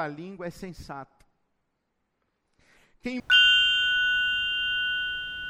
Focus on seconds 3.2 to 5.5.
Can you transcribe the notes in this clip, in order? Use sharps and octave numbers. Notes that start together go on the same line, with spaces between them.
F#6 F7 G7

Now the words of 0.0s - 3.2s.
a língua é sensato. Quem